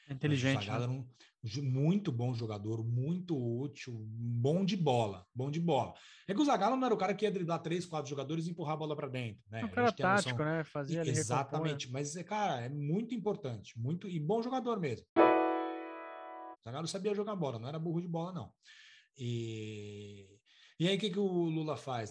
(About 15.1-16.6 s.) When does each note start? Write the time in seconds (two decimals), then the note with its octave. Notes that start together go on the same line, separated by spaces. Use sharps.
15.16 E4 F#4 A4 B4 D5 D#5